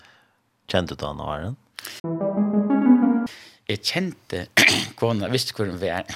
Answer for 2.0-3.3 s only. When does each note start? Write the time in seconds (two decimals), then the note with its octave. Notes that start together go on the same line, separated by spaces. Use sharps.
2.04 E3
2.20 G3
2.37 G#3
2.53 G#3
2.70 C#4
2.81 C#4
2.86 B3
3.02 A#3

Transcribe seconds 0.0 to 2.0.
Kjente du han og Arjen?